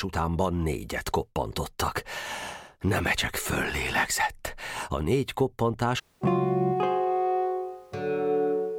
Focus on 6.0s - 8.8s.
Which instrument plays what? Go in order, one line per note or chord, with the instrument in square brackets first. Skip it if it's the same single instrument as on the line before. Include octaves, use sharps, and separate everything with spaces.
[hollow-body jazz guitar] C#2 F#3 F4 [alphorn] F#4
[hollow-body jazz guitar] G#4 C5
[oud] D3 [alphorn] F#3